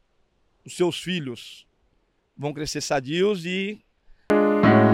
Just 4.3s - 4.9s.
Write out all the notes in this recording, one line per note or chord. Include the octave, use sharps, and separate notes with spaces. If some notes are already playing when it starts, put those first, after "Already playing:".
Already playing: G#3 D4 F4 G#4
A2 G#3 C#4 F#4